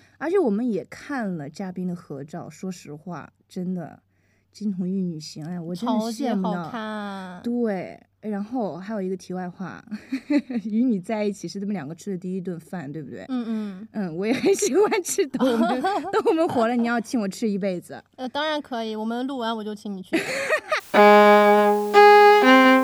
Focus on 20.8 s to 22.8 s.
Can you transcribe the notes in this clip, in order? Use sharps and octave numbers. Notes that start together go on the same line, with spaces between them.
G#3
G#4
C4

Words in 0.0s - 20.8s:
而且我们也看了嘉宾的合照，说实话，真的。金童玉女型，哎，我真的羡慕到。对，然后还有一个题外话，与你在一起是他们两个吃的第一顿饭，对不对？嗯嗯嗯，我也很喜欢吃。等我们等我们火了，你要请我吃一辈子。呃，当然可以，我们录完我就请你去。